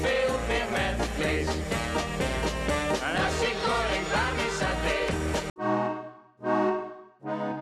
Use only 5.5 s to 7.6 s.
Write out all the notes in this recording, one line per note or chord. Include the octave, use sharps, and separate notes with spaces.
B2 G#3 D#4 F#4
B2 G#3 D#4 F#4
C#3 G#3 B3 D#4